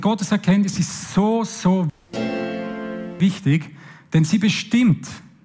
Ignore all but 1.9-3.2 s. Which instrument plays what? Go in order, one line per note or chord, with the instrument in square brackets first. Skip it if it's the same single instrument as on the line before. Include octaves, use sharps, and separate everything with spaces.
[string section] F3 [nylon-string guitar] A3 C4 [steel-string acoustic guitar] C#4 C5 E5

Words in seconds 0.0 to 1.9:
Gotteserkenntnis ist so, so